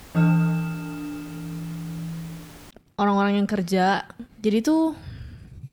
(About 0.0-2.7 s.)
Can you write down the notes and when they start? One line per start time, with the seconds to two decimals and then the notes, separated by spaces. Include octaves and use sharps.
0.15 E3 D4 D#6 F6 E7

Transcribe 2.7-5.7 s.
orang-orang yang kerja jadi tuh